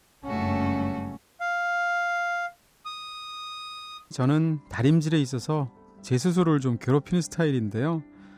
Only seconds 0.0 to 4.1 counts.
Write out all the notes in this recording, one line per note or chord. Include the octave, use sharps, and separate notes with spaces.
F#1 G2 A3 C#4 F#4 A4
F5
D#6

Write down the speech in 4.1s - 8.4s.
저는 다림질에 있어서 제 스스로를 좀 괴롭히는 스타일인데요.